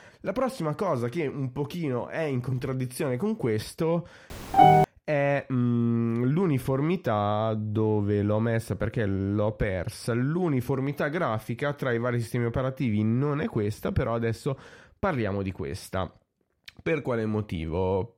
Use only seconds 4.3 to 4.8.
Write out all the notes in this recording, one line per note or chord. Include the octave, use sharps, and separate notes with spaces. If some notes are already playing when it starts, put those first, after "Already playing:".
G5
D#3 G3 D#4 F#5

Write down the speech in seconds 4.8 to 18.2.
è mm, l'uniformità dove l'ho messa perché l'ho persa. L'uniformità grafica tra i vari sistemi operativi non è questa, però adesso parliamo di questa. Per quale motivo?